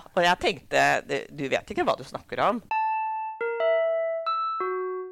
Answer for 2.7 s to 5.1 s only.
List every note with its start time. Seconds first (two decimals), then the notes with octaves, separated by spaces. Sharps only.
2.71 A5
3.41 A#4
3.60 E5
4.27 E6
4.60 F#4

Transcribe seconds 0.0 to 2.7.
Og jeg tenkte det, Du vet ikke hva du snakker om.